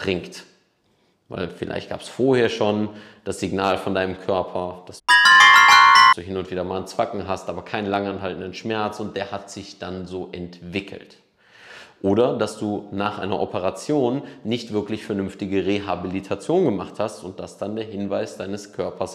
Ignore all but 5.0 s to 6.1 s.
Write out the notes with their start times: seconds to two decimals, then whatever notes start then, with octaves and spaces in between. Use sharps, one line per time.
5.09 B5 D#6 G#6 A#6 F#7
5.25 C6 F6 A6 F#7
5.40 G#5 C#6 D#6 A#6 C7
5.54 A#5 F6 C7
5.68 G#5 A#5 C6 C#6 F6 F#6
5.95 C6 B6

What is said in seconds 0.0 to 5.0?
bringt. Weil vielleicht gab es vorher schon das Signal von deinem Körper, dass